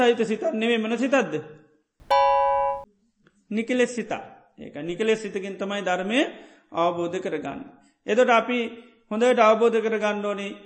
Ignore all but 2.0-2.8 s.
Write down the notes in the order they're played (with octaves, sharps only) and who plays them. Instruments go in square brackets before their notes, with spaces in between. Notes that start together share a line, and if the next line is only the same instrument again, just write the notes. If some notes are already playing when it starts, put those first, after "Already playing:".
[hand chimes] C#5 G#5 B5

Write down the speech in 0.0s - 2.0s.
සහිත සිතත් නෙවේ මන සිතත්ද.